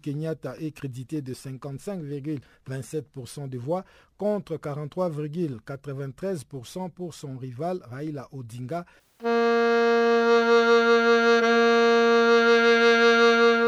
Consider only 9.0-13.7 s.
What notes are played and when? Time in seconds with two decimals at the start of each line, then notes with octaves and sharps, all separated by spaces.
9.22 A#3
11.41 A#3